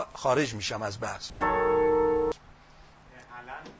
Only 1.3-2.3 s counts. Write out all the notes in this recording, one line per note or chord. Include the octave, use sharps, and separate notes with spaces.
D#3 F#3 A4 C#5